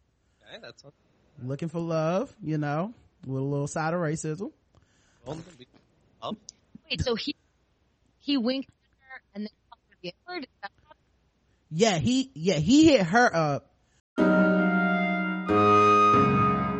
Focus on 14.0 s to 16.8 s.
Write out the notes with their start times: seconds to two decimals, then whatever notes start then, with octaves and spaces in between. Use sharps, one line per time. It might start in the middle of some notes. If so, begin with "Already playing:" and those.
14.18 F#3 G3 D#4 F6
14.58 F5
15.49 G#2 D#6
16.13 C#2 F#2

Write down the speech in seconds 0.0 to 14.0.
Okay, that's on. Looking for love, you know, with a little side of racism. Up. Wait, so he he winked the N-word? yeah he yeah he hit her up